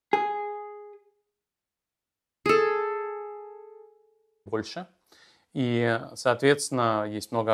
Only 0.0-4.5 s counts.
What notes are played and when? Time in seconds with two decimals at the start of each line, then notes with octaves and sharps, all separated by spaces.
0.13 G#4
2.46 G#4 A4